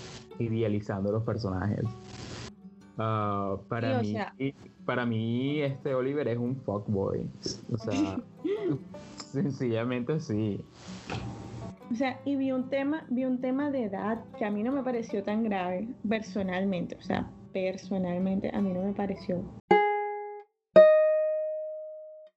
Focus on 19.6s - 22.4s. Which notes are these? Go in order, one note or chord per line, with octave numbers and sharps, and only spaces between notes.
G#4
D#5